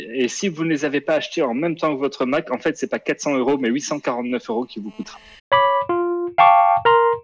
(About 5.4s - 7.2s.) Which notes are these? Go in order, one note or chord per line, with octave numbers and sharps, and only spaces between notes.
C#5 B5 D6
F4
F5 G5 A5 C#6 D6
A#4 A#5 C6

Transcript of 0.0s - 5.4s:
Et si vous ne les avez pas achetées en même temps que votre Mac, en fait, c'est pas 400 euros, mais 849 euros qui vous coûtera.